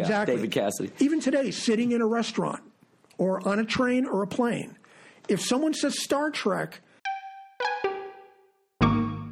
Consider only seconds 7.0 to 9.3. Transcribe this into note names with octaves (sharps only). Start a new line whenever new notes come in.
G5
B4 G5 G#5
G4
G#1 D#3 A#3 C#6 D6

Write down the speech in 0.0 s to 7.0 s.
exactly, David Cassidy. Even today, sitting in a restaurant or on a train or a plane, if someone says Star Trek